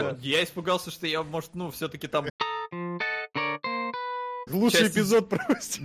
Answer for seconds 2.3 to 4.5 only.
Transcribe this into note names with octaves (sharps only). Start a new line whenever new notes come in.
A4 A#5 D#6
F3
A4 D#5 F#5 A5
D3 D4 A#4 C#5 D5
A#3 C5
B4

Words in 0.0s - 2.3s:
я испугался, что я, может, ну, все-таки там...